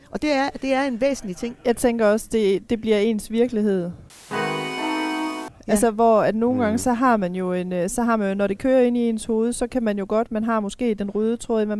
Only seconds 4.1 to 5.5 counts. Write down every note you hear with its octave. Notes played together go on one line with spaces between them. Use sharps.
D#3 G#3 A3 B3 C4 F#4 B4 F#5
A3 D#4 A4